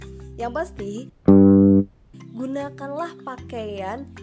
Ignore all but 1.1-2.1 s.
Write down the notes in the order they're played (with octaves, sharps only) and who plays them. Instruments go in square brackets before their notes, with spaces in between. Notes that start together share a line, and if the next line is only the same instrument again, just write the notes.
[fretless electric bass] G2